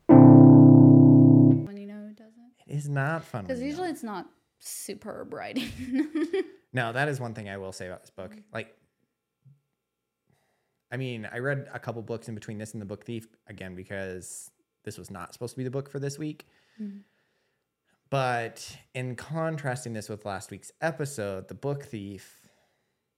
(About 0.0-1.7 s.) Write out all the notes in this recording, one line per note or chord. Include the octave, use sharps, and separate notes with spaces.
A#2 D3 C4 D4 E4